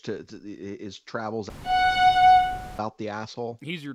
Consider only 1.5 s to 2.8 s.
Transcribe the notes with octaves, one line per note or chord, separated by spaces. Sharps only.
F#5